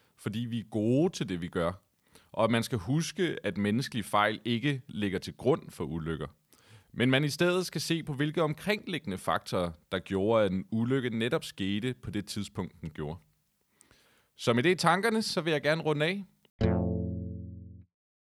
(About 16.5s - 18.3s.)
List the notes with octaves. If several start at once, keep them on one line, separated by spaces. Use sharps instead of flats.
F2 A2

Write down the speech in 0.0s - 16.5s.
fordi vi er gode til det, vi gør, og at man skal huske, at menneskelige fejl ikke ligger til grund for ulykker. Men man i stedet skal se på, hvilke omkringliggende faktorer, der gjorde, at en ulykke netop skete på det tidspunkt, den gjorde. Så med det i tankerne, så vil jeg gerne runde af,